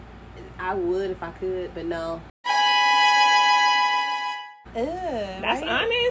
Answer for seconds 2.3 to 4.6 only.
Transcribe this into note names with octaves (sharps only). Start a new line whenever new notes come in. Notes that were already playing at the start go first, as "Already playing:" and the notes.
G#5 B5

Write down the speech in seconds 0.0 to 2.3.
I would if I could, but no.